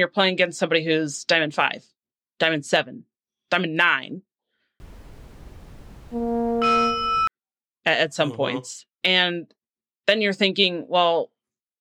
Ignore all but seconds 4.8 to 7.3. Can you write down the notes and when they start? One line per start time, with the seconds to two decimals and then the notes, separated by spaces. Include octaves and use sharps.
6.13 A#3
6.62 E6 D#7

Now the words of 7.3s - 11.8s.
at, at some Mhm. points. And then you're thinking, well,